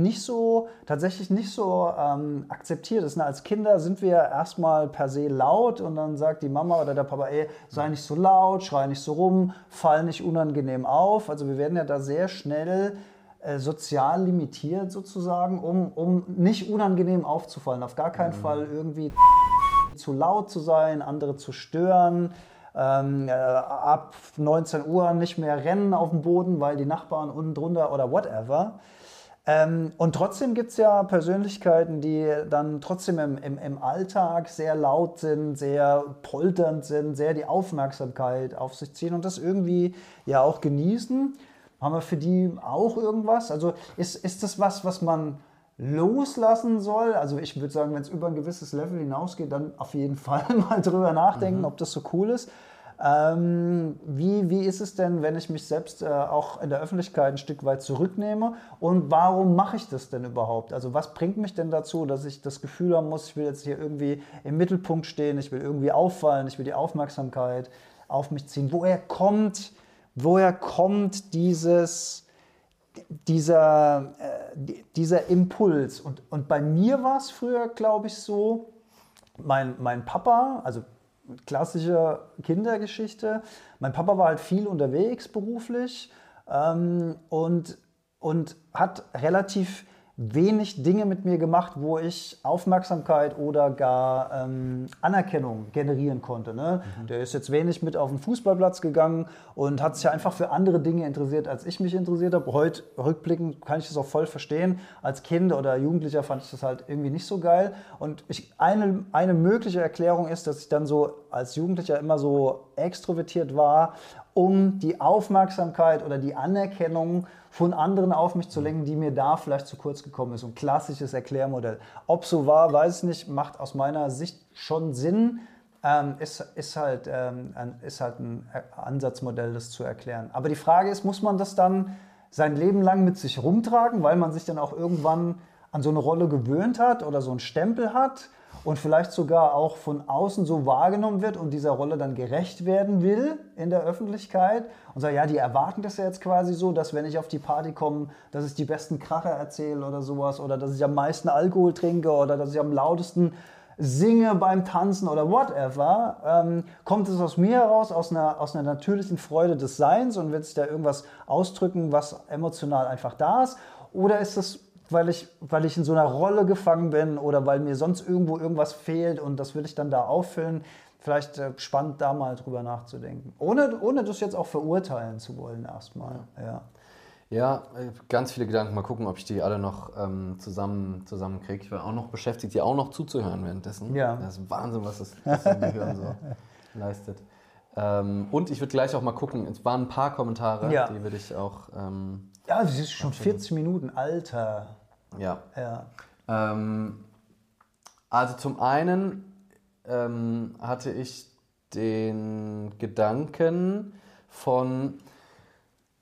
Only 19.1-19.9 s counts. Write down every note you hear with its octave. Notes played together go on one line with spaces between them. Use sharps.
B5
C#6